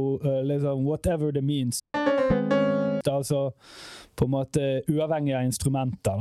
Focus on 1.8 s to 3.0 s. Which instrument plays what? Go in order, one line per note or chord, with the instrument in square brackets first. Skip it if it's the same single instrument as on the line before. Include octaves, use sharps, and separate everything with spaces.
[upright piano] D4
C#4
C4
[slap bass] D#3 G#3 C4 [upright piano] B3
[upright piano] C#4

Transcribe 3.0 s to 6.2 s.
Da, altså på en måte uavhengig av instrumenter.